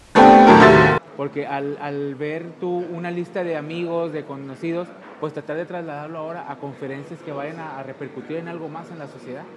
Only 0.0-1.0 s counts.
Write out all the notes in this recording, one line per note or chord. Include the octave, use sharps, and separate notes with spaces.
G3 A3 B3 C4 D4 G4
G1 A2 F#3 A4 A#4
D#2 C3 F#4 E5 C6 A6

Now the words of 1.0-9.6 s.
porque al, al ver tú una lista de amigos, de conocidos, pues tratar de trasladarlo ahora a conferencias que vayan a, repercutir en algo más en la sociedad.